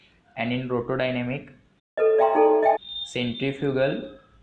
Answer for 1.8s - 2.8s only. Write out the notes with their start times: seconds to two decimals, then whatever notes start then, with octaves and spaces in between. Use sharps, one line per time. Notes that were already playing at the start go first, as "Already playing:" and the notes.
1.97 A4 B4 D#5
2.18 D5 E5 F5 G5 A#5 C6
2.35 D#4 G#4 A4
2.63 D#5 E5 G5 G#5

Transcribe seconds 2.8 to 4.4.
centrifugal